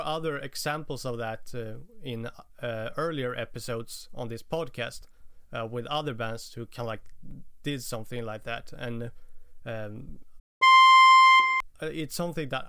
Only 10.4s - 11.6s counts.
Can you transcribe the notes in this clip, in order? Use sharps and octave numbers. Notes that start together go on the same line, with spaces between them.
C6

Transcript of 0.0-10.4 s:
other examples of that uh, in uh, earlier episodes on this podcast uh, with other bands who kind of like did something like that, and um,